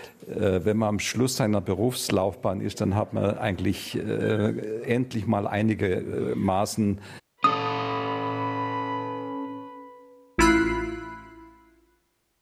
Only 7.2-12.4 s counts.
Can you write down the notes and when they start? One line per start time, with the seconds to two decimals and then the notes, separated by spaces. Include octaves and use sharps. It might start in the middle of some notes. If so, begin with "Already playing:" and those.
7.44 C#4 A4 B4 D#6
10.38 A1 E4 F4 B5 F#6 C7